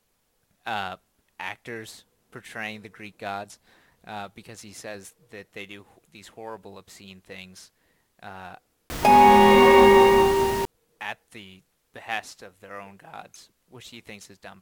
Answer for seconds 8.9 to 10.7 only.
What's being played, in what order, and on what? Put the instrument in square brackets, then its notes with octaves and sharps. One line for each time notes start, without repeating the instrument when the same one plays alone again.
[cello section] G#3 B3 C#5 [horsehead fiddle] G4 A#5 [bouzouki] G#5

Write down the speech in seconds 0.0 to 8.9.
uh, actors portraying the Greek gods uh, because he says that they do these horrible, obscene things uh,